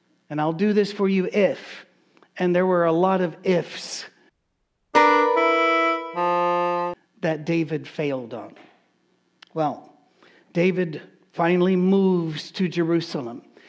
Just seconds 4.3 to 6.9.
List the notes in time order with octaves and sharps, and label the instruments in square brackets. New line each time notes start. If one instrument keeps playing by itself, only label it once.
[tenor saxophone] D4 [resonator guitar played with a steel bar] A#4 B4
[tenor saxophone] E4
F3